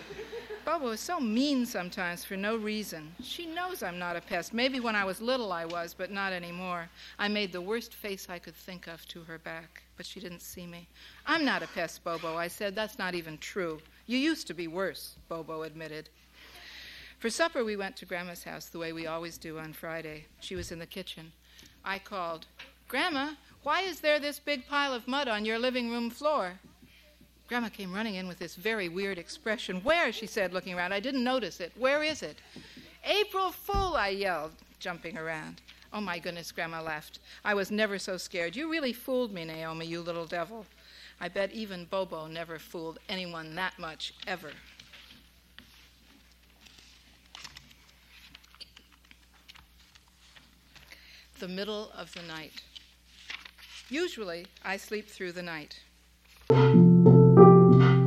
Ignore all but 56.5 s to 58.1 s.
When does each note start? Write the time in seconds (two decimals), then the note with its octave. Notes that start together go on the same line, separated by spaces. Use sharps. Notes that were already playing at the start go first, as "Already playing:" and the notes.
Already playing: C3 A4
56.74 F3
57.05 C3 A4
57.37 F3 G4
57.68 C3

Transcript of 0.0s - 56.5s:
Bobo is so mean sometimes for no reason. She knows I'm not a pest. Maybe when I was little I was, but not anymore. I made the worst face I could think of to her back, but she didn't see me. I'm not a pest, Bobo, I said. That's not even true. You used to be worse, Bobo admitted. For supper, we went to Grandma's house the way we always do on Friday. She was in the kitchen. I called, Grandma, why is there this big pile of mud on your living room floor? Grandma came running in with this very weird expression. Where? she said, looking around. I didn't notice it. Where is it? April Fool, I yelled, jumping around. Oh my goodness, Grandma laughed. I was never so scared. You really fooled me, Naomi, you little devil. I bet even Bobo never fooled anyone that much, ever. The middle of the night. Usually, I sleep through the night.